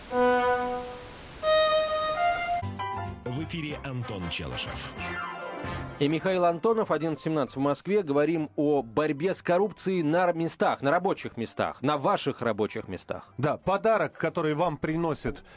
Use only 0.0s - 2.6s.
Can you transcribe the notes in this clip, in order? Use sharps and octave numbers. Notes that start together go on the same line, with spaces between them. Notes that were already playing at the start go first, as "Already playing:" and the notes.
B3
D#5
D#5
F5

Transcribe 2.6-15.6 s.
В эфире Антон Челышев. И Михаил Антонов, 11.17 в Москве. Говорим о борьбе с коррупцией на местах, на рабочих местах, на ваших рабочих местах. Да, подарок, который вам приносит